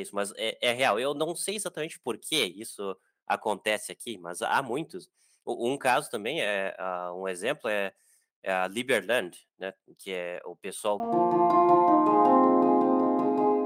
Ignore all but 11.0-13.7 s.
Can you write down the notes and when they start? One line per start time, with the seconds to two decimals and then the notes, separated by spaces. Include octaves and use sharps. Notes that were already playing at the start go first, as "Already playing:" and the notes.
Already playing: A#3
11.12 F3
11.31 F3
11.50 F4
11.69 F3
11.88 D#4
12.06 G#3
12.25 C4
12.43 G#3
12.62 G#3
12.81 C4
12.99 G#3
13.19 G#3
13.37 G#3